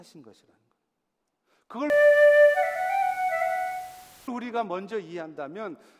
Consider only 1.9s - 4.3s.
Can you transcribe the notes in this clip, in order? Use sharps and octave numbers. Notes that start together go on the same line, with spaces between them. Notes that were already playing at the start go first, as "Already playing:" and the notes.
Already playing: D5
F#5
E5
F#5
G5
F#5
F#5
E5
F#5